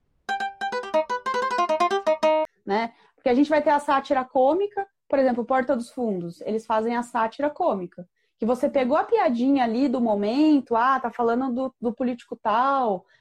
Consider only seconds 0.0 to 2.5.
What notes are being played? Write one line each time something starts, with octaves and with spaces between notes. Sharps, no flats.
G5
G5
G5
B4
G4
D#4
B4
C5
B4
C5
B4
F4
D#4
F4
G4
D#4
D#4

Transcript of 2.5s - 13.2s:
né? Porque a gente vai ter a sátira cômica, por exemplo, Porta dos Fundos, eles fazem a sátira cômica. Que você pegou a piadinha ali do momento, ah, tá falando do, do político tal,